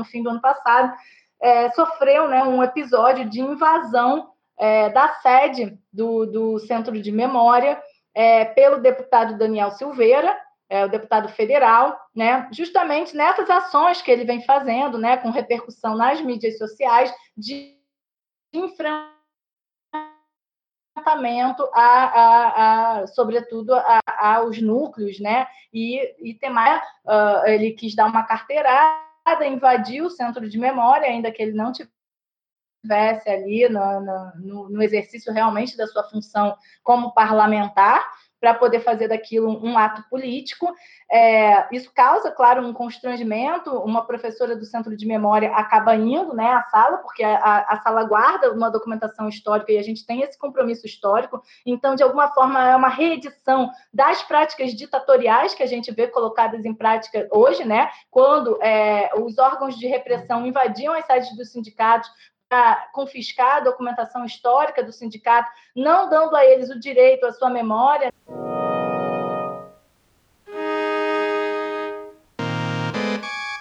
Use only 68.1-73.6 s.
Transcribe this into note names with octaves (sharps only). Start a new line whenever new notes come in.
B1 E2 C#3 F#3 A#4 D#5
D#4 G#4
A#2 D#3 A#3 C4
G#3 A3 B3 C5 D5 D#5
G#5 C#6 D6